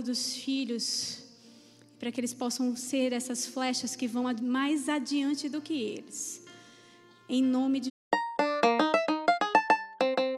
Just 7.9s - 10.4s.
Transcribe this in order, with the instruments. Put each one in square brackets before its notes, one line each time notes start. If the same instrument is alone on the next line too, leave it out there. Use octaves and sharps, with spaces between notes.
[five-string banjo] A#5
D4
A#3
D#4
E5
D#4
F5
G#4
A5
A5
C4
C4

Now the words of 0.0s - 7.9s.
dos filhos, para que eles possam ser essas flechas que vão mais adiante do que eles. Em nome de